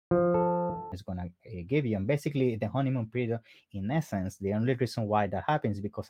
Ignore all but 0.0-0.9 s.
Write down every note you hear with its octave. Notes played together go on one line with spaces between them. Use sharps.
F3
A4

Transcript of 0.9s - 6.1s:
is going to uh, give you. And basically, the honeymoon period, in essence, the only reason why that happens is because